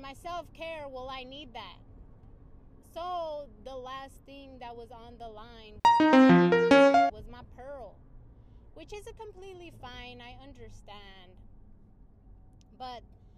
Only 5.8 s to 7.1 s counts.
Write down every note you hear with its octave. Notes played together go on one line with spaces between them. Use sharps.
A#5
D#4
C4
F3
A#4
C#4
F5